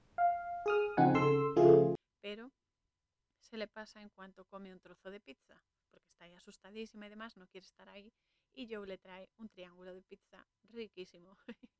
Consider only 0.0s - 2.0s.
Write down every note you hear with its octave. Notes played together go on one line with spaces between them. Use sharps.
F5
G#4 D#6 F6
C#3 F3 C4 D#4 F#5 G#5
C#3 A4 C6 E6
C#3 F3 A3 F4 G#4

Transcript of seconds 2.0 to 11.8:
pero se le pasa en cuanto come un trozo de pizza, porque está ahí asustadísima y demás, no quiere estar ahí, y Joe le trae un triángulo de pizza riquísimo,